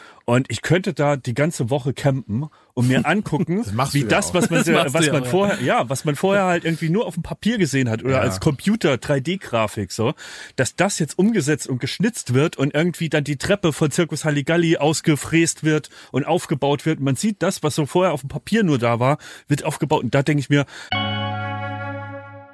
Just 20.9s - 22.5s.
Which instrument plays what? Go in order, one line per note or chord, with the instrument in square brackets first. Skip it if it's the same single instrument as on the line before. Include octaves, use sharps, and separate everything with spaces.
[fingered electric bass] G#2 [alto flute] C#4 [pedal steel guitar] F#5 C#6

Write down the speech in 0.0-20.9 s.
Und ich könnte da die ganze Woche campen und mir angucken, du wie ja das, was man, Das was man ja. vorher, ja, was man vorher halt irgendwie nur auf dem Papier gesehen hat oder Ja. als Computer 3D-Grafik so, dass das jetzt umgesetzt und geschnitzt wird und irgendwie dann die Treppe von Circus Halligalli ausgefräst wird und aufgebaut wird. Man sieht das, was so vorher auf dem Papier nur da war, wird aufgebaut und da denke ich mir,